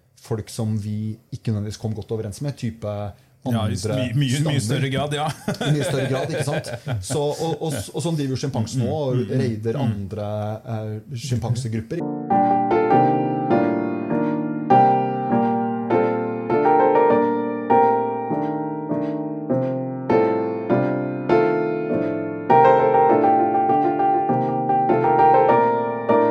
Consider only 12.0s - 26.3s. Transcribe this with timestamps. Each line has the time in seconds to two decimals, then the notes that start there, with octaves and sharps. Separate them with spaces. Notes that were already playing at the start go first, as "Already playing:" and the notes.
Already playing: D3 F3 A#3 D4
12.30 A#2 G3 D4 G4
12.50 G4
12.71 F4 A4
12.90 C3 D#3 A#3 D4 G4
13.50 A2 G3 A#3 D4 F4
14.10 D#3 A#3 D4
14.70 C3 G3 A#3 G4
15.30 A#2 G3 A#3
15.90 A#2 G3 C4 F4 A4
16.50 D3 A3 D4 F4 A4
16.65 G4 A#4
16.79 A4 C5
16.95 A#4 D5
17.10 A#2 G3 A#3 D4 A#4 D5
17.70 A#2 A3 C4 G4 A#4
18.30 D#3 A3 D4
18.89 D#3 A3 D4
19.50 C3 F3 C4
20.09 A2 G3 C4 F4 A4
20.70 C3 G3 D4 F4
21.29 D#3 A3 C4 F4 A4
21.89 A2 F3 A3 D4
22.49 C3 D#3 A3 G4 A#4
22.64 A4 C5
22.79 A4 C5
22.94 G4 A#4
23.09 A2 A3 D4 F4 A4
23.23 G4
23.39 F4
23.54 G4
23.69 D3 A3 D4 G4
23.84 F4
23.99 G4
24.14 F4
24.29 C3 D#3 A#3 G4
24.48 G4
24.69 G4
24.89 C3 D#3 A3 C4 F4 A4
25.04 G4 A#4
25.18 G4 A#4
25.34 A4 C5
25.48 A#2 A3 C4 A#4 D5
26.09 A2 A3 D4 A#4 D5